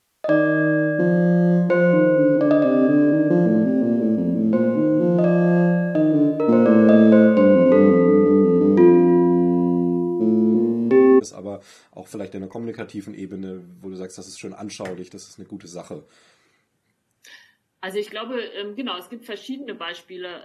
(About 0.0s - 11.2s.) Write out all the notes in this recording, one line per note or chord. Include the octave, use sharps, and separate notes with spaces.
D#5
D#3 D5
F3
F3 C5
D#3
D3
D#3
D3 D5
D#5
C3 D5
D3
D#3
F3
A2
C3
A#2
A2
F2
A2
A#2 C5
D#3
F3
D#5
D5
D#3 D#5
D3
A#4
A#2 C5
A2 D5
D#5
C5
G2 C5
F2
F2
G2 A4
F2
G2
G2
F2
G2
F2 F4
A2
A#2
C3 G4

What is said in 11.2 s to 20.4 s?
ist, aber auch vielleicht in einer kommunikativen Ebene, wo du sagst, das ist schön anschaulich, das ist eine gute Sache. Also ich glaube, ähm, genau, es gibt verschiedene Beispiele.